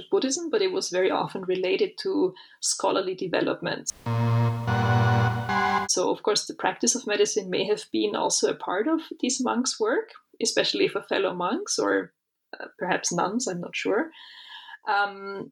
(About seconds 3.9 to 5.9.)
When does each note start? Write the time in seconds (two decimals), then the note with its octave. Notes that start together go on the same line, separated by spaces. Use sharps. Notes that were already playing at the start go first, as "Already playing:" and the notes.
4.06 A#2
4.68 G2 A#2 F#5
5.49 G3 F#5 G#5 C6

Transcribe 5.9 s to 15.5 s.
So, of course, the practice of medicine may have been also a part of these monks' work, especially for fellow monks or uh, perhaps nuns, I'm not sure. Um,